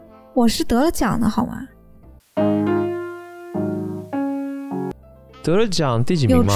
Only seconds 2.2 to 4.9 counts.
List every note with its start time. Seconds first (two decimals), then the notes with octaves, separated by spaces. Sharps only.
2.37 G#2 D#3 G#3 D#4
2.67 F4
3.54 G#2 D#3 F#3
4.13 C#4
4.71 C#3 F#3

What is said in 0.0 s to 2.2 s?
我是得了奖的好吗？